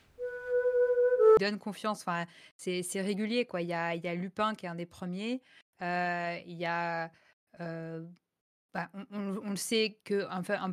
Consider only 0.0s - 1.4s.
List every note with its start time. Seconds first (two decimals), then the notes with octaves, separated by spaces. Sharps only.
0.19 B4
1.18 A4